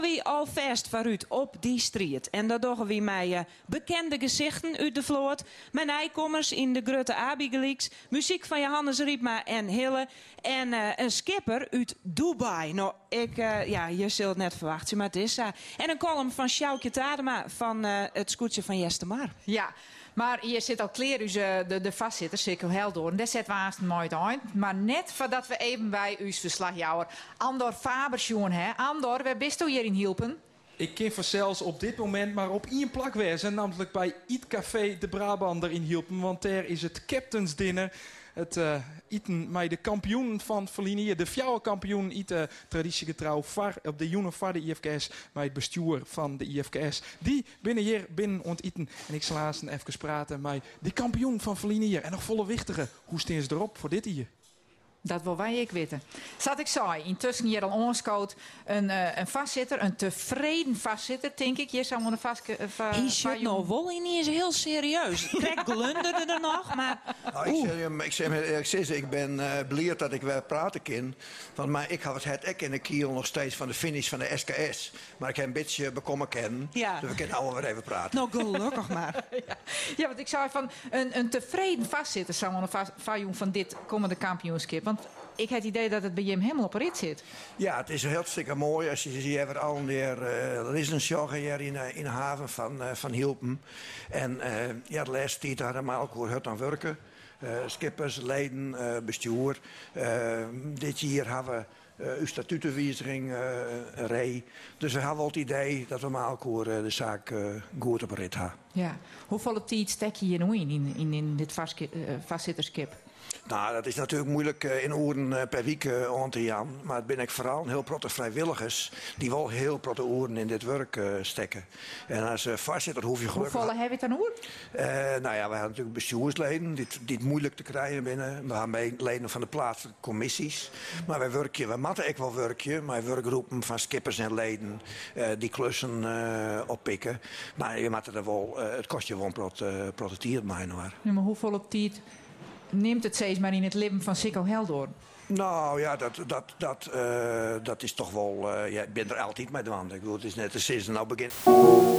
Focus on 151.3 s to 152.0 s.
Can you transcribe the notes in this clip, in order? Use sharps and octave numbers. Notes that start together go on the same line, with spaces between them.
A#1 F#4
A#2 F3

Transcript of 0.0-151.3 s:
we alvast vooruit op die street. En dat doen we met uh, bekende gezichten uit de vloot, met nijkommers in de Grutte Abigeliks, muziek van Johannes Riepma en Hille. En uh, een skipper uit Dubai. Nou, ik, uh, ja, je zult het net verwachten, maar het is uh, En een column van Sjoukje Tadema van het scootje van Jeste Mar. Ja. Maar hier zit al kleer dus, de, de vastzitter, Sikkel Heldoorn. En daar zetten we haast mooi aan. Maar net voordat we even bij uw verslagjouwer Andor Faber hè. Andor, waar bist u hier in hielpen? Ik ken zelfs op dit moment maar op één plak wezen, namelijk bij Eat Café de Brabander in Hielpen. Want daar is het Captain's Dinner het uh, eten met de kampioen van Verlinier, de fjouwe kampioen eten traditiegetrouw op de joenen van de IFKS, met het bestuur van de IFKS. Die binnen hier binnen onteten. En ik zal even praten met de kampioen van Verlinier. En nog volle wichtige. Hoe staan ze erop voor dit hier? Dat wil wij ik weten. Zat ik zei, intussen hier al onskoot een, uh, een vastzitter, een tevreden vastzitter, denk ik. Je zou een vast. Uh, Hij zit nou wel in, is heel serieus. Trek glunderde er nog, maar. Nou, ik, zeg, ik, zeg, ik, zeg, ik ben uh, blij dat ik weer praten kan. Want maar ik had het ek in de kiel nog steeds van de finish van de SKS. Maar ik heb een beetje bekomen kennen. Ja. Dus we kunnen allemaal weer even praten. Nou, gelukkig maar. ja. ja, want ik zei van een, een tevreden vastzitter zou een van dit komende kampioenschap. Want ik heb het idee dat het bij hem helemaal op rit zit. Ja, het is hartstikke mooi. Als je ziet, hebben al een uh, er is een show hier in, uh, in de haven van, uh, van Hielpen. En uh, ja, de laatste tijd hadden we ook hard aan werken. Skippers, leden, bestuur. Dit jaar hebben we uh, uw statutenwijziging uh, rij. Dus we hebben wel het idee dat we elkaar uh, de zaak uh, goed op rit hebben. Ja. Hoeveel tijd stek je nu in, in, in, in dit vastzitterskip? Nou, dat is natuurlijk moeilijk uh, in oren uh, per week uh, aan te gaan. Maar het ben ik vooral een heel protte vrijwilligers die wel heel protte oren in dit werk stekken. En als voorzitter hoef je gelukkig... Hoeveel heb je dan oor? nou ja, we hebben natuurlijk bestuursleden die, die het moeilijk te krijgen binnen. We hebben leden van de plaatselijke commissies. Maar wij werken, we matten ook wel werken, maar werkgroepen van skippers en leden die klussen oppikken. Maar je maakt er wel, het kost je een prot, protetier maar. Ja, maar hoeveel op tijd neemt het steeds maar in het leven van Sikko Heldoorn? Nou ja, dat, dat, dat, uh, dat is toch wel. Uh, ja, ik ben er altijd mee aan. Ik bedoel, het is net sinds nou begin